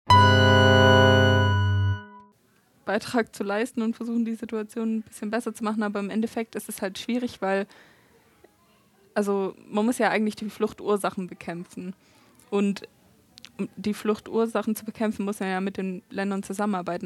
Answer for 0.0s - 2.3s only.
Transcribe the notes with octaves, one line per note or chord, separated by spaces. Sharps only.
G2 C3 G#3 B5 F#6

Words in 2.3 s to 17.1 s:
Beitrag zu leisten und versuchen, die Situation ein bisschen besser zu machen. Aber im Endeffekt ist es halt schwierig, weil, also man muss ja eigentlich die Fluchtursachen bekämpfen. Und um die Fluchtursachen zu bekämpfen, muss man ja mit den Ländern zusammenarbeiten.